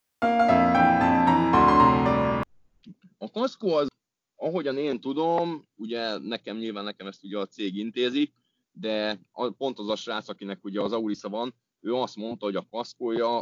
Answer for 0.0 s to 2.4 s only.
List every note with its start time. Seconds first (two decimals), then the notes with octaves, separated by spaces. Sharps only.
0.22 A#3 F5
0.39 F5
0.48 F2 E5
0.74 E3 G5
1.01 F2 A5
1.27 E3 A#5
1.53 D2 C6
1.68 C6
1.80 C3 A#5
2.05 G3 D5